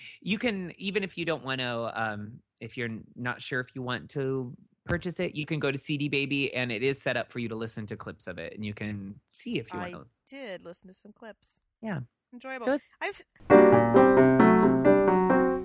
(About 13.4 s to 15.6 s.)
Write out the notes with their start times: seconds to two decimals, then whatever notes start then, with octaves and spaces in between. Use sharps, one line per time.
13.50 G3 A#3 D4 F#4
13.72 A#2
13.94 G3 C4 G4
14.17 C3
14.40 F#3 A3
14.63 C3
14.85 G3 D4
15.08 F#3
15.30 C4 F#4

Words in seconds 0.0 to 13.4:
you can even if you don't want to, um, if you're not sure if you want to purchase it, you can go to CD Baby, and it is set up for you to listen to clips of it, and you can see if you I want to. I did listen to some clips. Yeah. Enjoyable. So I've